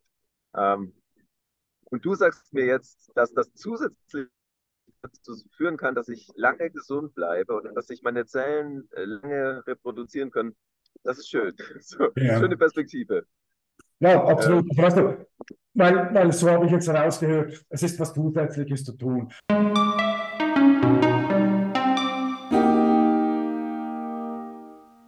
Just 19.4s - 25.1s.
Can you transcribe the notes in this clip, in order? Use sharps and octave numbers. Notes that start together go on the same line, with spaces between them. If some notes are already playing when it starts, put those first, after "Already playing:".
G#3
D6
E5
D#4
C#4
B2
D#4
G3
C4
D6
A#3 D#4 G4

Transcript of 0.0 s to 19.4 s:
Ähm, und du sagst mir jetzt, dass das zusätzlich dazu führen kann, dass ich lange gesund bleibe und dass sich meine Zellen äh, lange reproduzieren können, das ist schön. So, ja. Schöne Perspektive. Ja, absolut. Ähm, weißt du, weil, weil so habe ich jetzt herausgehört, es ist was Zusätzliches zu tun.